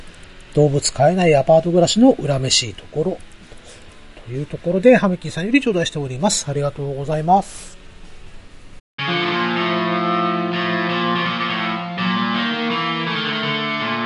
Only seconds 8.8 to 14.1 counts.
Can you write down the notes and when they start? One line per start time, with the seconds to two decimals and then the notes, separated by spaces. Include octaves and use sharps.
8.99 C#3
9.07 D3 F3
9.21 A2
9.32 A#2
9.56 A2
10.53 A2
10.89 A#2
11.15 B2
11.25 A#2 F3
11.40 A#2
11.49 A2
11.98 A#2 F#3
12.16 G3
12.34 D#3 A#3
12.52 A#3
12.70 E3 A#3
13.07 E3 A3
13.15 D#3
13.25 D3
13.32 D#3
13.43 D3
13.80 A#2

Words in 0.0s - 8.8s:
動物飼えないアパート暮らしの恨めしいところ、いうところで、ハミキーさんより頂戴しております。ありがとうございます。